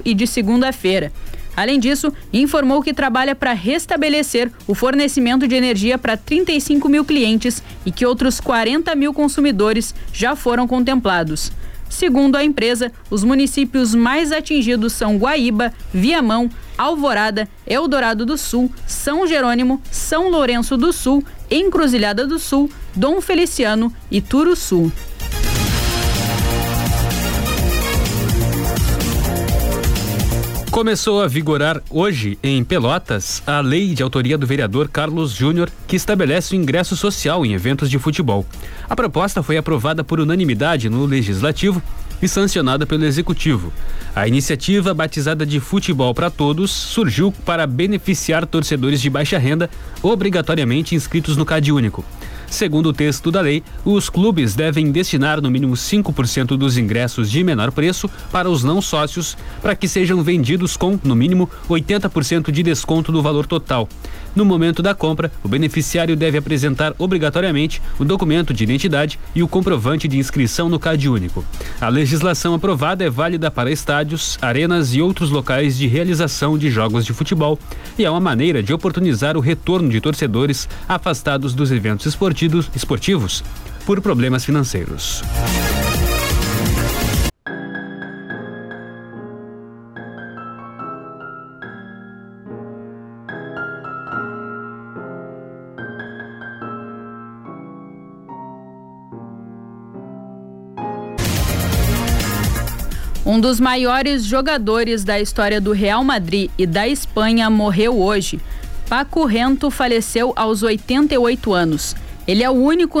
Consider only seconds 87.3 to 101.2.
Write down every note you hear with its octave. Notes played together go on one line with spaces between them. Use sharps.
C#3 E3 G3 G#6
G#6
G#6
A#2 F3 G#3 G#6
G#6
A#2 G#3
A#2 F3 G#3 G#6
G6
E6
C#6
C3 E3 G#3 E6
F6
A#2 G3 G#6
A#2 G#3
C3 E3 G#3 G#6
F6
E6
E6
A#2 G#3 F6
C3 F3 G#3
A#2 G#3 G6
G#6
G#6
G6
A#2 G#3 E6
C#3 E3 G3 C#6
C3 G3 A#5
A#2 G3
C3 G3
A#2 F3 G#3 G#5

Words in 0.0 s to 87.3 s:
e de segunda-feira. Além disso, informou que trabalha para restabelecer o fornecimento de energia para 35 mil clientes e que outros 40 mil consumidores já foram contemplados. Segundo a empresa, os municípios mais atingidos são Guaíba, Viamão, Alvorada, Eldorado do Sul, São Jerônimo, São Lourenço do Sul, Encruzilhada do Sul, Dom Feliciano e Turuçu. Começou a vigorar hoje, em Pelotas, a lei de autoria do vereador Carlos Júnior, que estabelece o ingresso social em eventos de futebol. A proposta foi aprovada por unanimidade no Legislativo e sancionada pelo Executivo. A iniciativa, batizada de Futebol para Todos, surgiu para beneficiar torcedores de baixa renda obrigatoriamente inscritos no CadÚnico. Único. Segundo o texto da lei, os clubes devem destinar no mínimo 5% dos ingressos de menor preço para os não sócios, para que sejam vendidos com, no mínimo, 80% de desconto do valor total. No momento da compra, o beneficiário deve apresentar obrigatoriamente o documento de identidade e o comprovante de inscrição no CAD único. A legislação aprovada é válida para estádios, arenas e outros locais de realização de jogos de futebol e é uma maneira de oportunizar o retorno de torcedores afastados dos eventos esportivos, por problemas financeiros.